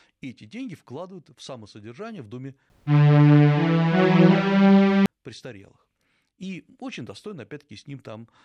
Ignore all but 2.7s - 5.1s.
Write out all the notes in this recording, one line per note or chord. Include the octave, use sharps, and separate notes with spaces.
D3
E3
F#3
G3
G3